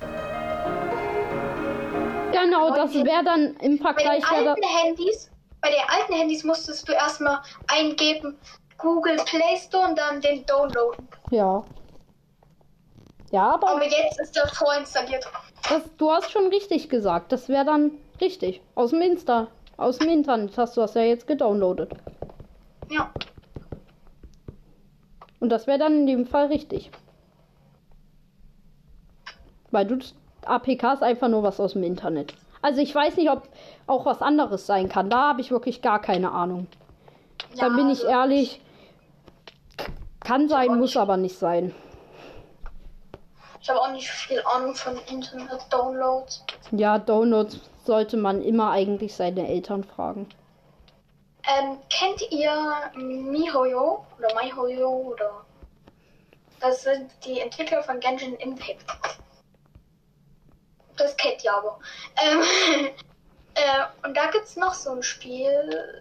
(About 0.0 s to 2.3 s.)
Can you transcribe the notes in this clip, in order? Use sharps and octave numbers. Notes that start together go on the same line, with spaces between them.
F1 D#2 D#3 D#5
D#5
F5
D#5
C#2 C#3 F3 F4
F4
A#4
G#4
G#4
F1 D#2 C#3 F3
D#4
C#4
G#4
D#2 D#3 F4
G#4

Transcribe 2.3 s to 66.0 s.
Genau, das wäre dann im Bei Vergleich den wäre alten Handys, bei den alten Handys musstest du erstmal eingeben Google Play Store und dann den downloaden. ja. Ja, aber Aber jetzt ist der vorinstalliert. das, du hast schon richtig gesagt. Das wäre dann richtig. Aus dem Insta, aus dem Internet hast du das ja jetzt gedownloadet. Ja. Und das wäre dann in dem Fall richtig. Weil du APK ist einfach nur was aus dem Internet. Also ich weiß nicht, ob auch was anderes sein kann. Da habe ich wirklich gar keine Ahnung. ja Dann bin ich also, ehrlich. Kann sein, muss aber nicht sein. Ich habe auch nicht viel Ahnung von Internet-Downloads. Ja, Downloads sollte man immer eigentlich seine Eltern fragen. Ähm, kennt ihr MiHoYo oder MyHoYo oder? Das sind die Entwickler von Genshin Impact. Das kennt ihr aber. Ähm, äh, und da gibt's noch so ein Spiel,